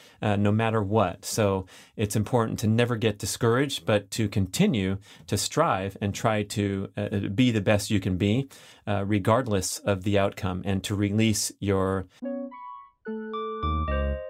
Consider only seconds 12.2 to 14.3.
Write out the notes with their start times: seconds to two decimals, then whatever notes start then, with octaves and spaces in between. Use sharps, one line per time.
12.22 B3 C#4 C#5
12.51 B5 C#6
13.05 A3 A4 F#6
13.33 D6
13.63 D#2 D6
13.88 C#2 C5 D#5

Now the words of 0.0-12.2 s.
uh, no matter what. So it's important to never get discouraged, but to continue to strive and try to uh, be the best you can be, uh, regardless of the outcome, and to release your